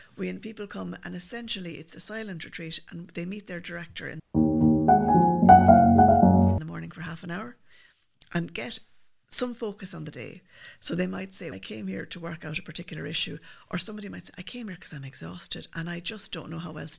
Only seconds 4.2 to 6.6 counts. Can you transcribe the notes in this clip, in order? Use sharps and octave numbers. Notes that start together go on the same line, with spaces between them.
D#2
D#2
G#3 F#5
G#5
F3
F#2
F#5
F#1 F5
G#3 F#5
F5
F#2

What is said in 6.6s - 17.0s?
the morning for half an hour, and get some focus on the day. So they might say, I came here to work out a particular issue, or somebody might say, I came here because I'm exhausted and I just don't know how else